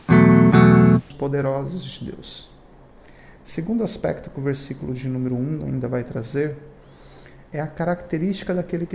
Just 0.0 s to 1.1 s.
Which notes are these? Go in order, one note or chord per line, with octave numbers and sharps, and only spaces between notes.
E2 B2 F#3 A3
E2 B2 F#3 A3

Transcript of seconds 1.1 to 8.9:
poderosas de Deus. Segundo aspecto que o versículo de número 1 ainda vai trazer é a característica daquele que